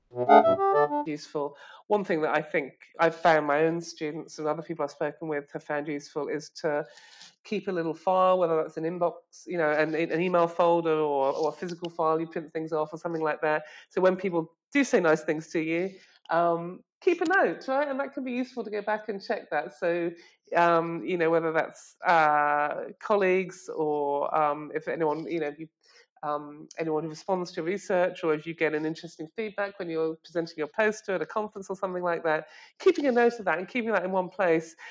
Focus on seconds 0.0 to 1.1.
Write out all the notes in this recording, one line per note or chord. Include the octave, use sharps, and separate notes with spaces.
B2
A3 D4 G#4 F5 F#5
G2 B2 E5
G4
D3 A4 D5
D4